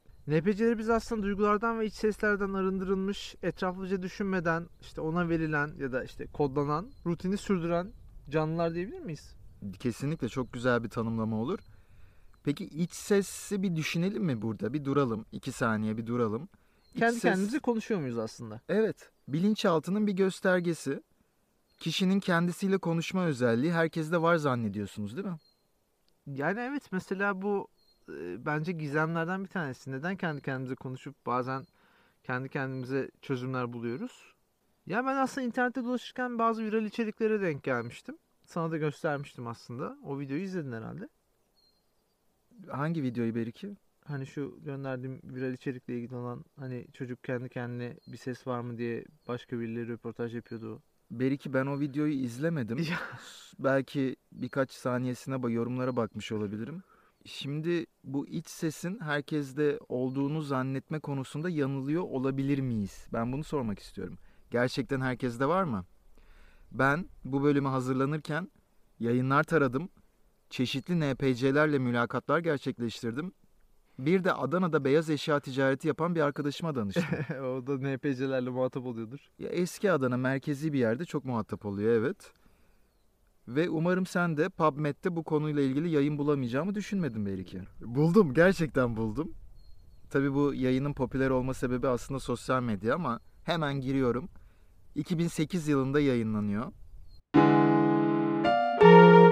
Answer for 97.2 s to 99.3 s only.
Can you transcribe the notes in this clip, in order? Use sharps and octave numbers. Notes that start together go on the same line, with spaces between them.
D3 E3 G#3
B3 D5 F5
F3 G#4 A#4 A5